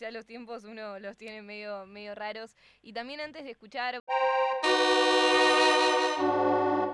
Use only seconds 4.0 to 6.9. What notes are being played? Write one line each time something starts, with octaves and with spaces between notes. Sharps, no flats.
C5 G5 A#5
D#4 F#4 B4 D6
G#2 D4 F#4